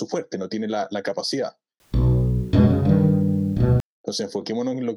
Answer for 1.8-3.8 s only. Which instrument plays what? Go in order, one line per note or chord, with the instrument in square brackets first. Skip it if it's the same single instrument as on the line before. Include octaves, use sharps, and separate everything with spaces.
[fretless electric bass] B1
F#2 B2 G#3
C#3
G2 D#3
D1 B2